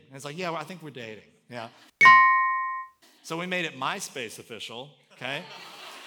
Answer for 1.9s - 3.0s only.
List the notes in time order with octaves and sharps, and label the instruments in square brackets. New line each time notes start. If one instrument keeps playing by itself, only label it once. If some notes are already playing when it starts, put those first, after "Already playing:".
[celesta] C6 A#6 C#7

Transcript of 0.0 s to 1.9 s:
And it's like, yeah, well, I think we're dating. Yeah.